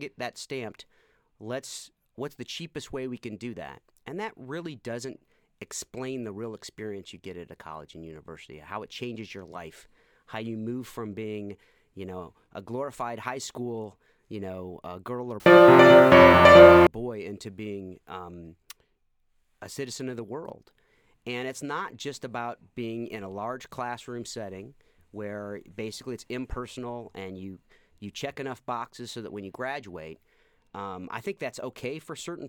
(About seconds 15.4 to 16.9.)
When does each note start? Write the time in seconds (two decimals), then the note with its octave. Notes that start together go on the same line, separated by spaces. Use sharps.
15.46 F3 D5
15.68 C3
15.79 D5
15.90 C3
16.12 F2 C#5
16.34 F2
16.45 D5
16.55 F3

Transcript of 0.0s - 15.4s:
to get that stamped. Let's what's the cheapest way we can do that? And that really doesn't explain the real experience you get at a college and university, how it changes your life, how you move from being, you know, a glorified high school you know, a girl or